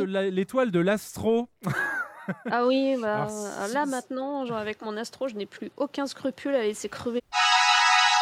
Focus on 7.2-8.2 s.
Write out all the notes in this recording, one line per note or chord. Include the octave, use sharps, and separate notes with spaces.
F#5 G#5 A#5 B5 D#6 E6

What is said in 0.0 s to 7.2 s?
de l'étoile de l'Astro. Ah oui, bah, Alors, si- là maintenant, genre avec mon astro, je n'ai plus aucun scrupule à laisser crever